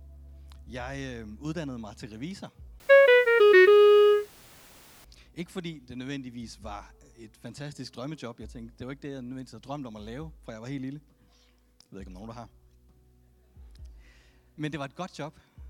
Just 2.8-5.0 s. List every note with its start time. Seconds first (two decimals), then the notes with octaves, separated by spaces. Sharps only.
2.90 C#5
3.07 B4
3.26 A#4
3.40 G#4
3.53 F#4
3.67 G#4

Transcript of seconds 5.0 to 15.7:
Ikke fordi det nødvendigvis var et fantastisk drømmejob. Jeg tænkte, det var ikke det, jeg nødvendigvis havde drømt om at lave, for jeg var helt lille. Jeg ved ikke, om nogen der har. Men det var et godt job.